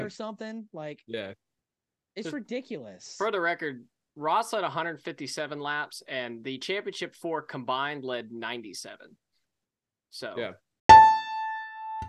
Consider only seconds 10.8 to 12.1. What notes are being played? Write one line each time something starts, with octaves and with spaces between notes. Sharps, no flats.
A5